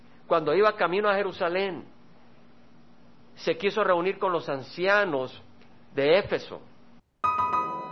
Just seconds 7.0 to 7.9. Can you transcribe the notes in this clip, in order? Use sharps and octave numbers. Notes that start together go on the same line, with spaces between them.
B5 D#6
B5 D#6
B5 D#6